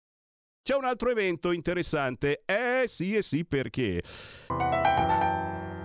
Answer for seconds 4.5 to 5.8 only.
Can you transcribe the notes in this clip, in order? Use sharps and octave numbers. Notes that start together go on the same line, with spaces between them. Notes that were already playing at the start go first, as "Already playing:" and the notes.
Already playing: E2 C3 E3 B5 C6
F#5
E5
G5
F#2 E3 G5
A5
G5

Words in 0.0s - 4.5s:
C'è un altro evento interessante. Eh sì e sì perché?